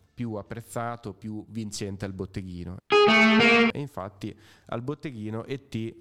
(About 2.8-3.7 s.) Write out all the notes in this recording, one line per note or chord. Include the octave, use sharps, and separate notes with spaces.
G#4
A3
A#3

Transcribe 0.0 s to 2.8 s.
più apprezzato, più vincente al botteghino.